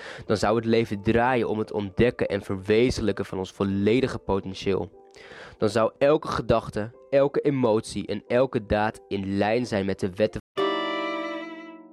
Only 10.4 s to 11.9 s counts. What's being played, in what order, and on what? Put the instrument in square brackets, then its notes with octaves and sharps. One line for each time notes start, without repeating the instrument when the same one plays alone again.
[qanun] F#3 A#3 D#4 [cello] E4 [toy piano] G4 D6 [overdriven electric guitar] D5